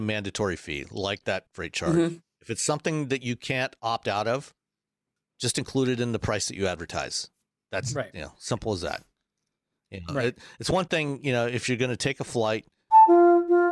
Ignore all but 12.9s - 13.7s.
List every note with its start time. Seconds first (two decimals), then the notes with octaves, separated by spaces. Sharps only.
12.92 A5
13.08 F4
13.49 F4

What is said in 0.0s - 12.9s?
mandatory fee like that freight charge. Mhm. If it's something that you can't opt out of, just include it in the price that you advertise. That's Right. you know simple as that. You know, Right. it, it's one thing you know if you're going to take a flight